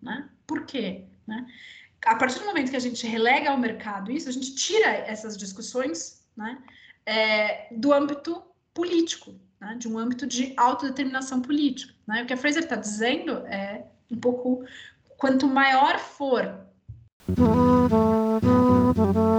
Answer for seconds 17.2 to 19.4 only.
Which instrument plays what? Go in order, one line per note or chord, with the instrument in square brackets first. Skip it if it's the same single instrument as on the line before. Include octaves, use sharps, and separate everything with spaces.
[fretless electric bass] F#2
[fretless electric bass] E2 G2 [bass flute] B3
[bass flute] A3
B3
A3
[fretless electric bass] F#2 A2 [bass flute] B3
[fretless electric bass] F#2 A2
E2
[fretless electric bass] F#2 [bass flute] A3
[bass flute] G3
A3